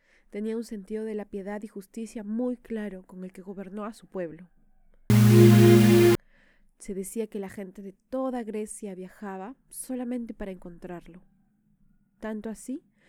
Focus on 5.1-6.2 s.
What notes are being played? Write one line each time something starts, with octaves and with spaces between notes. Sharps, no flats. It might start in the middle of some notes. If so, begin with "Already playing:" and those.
Already playing: A#2 G#3
F4